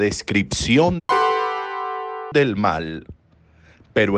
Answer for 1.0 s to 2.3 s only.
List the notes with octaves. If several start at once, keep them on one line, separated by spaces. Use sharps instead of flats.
G4 A4 B4 F#5 B5 C6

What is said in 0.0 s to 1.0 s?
descripción